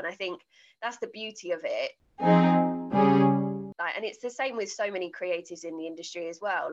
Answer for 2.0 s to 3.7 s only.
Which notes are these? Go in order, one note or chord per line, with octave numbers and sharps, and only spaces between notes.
F3 C4 D#4 G#4
C#3 G3 C#4 G#4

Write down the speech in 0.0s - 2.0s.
And i think that's the beauty of it.